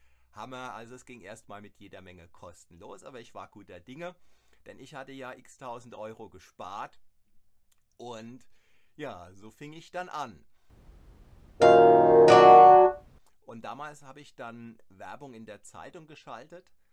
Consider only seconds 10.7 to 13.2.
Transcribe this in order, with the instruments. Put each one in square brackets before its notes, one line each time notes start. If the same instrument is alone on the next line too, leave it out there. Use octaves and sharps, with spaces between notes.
[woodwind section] F#2 A#2 D#3 [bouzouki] F5
[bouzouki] F#3 D4 F#4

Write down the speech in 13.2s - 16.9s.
Und damals habe ich dann Werbung in der Zeitung geschaltet,